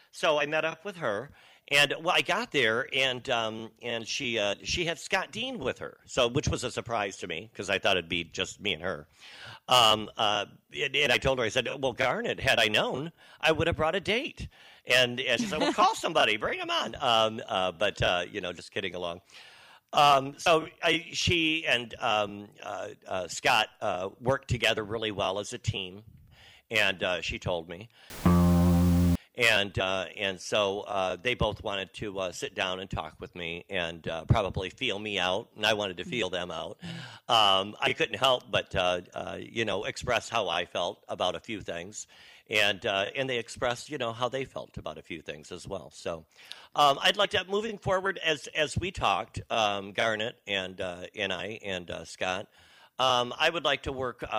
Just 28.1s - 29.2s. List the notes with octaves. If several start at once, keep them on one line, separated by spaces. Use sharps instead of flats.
F2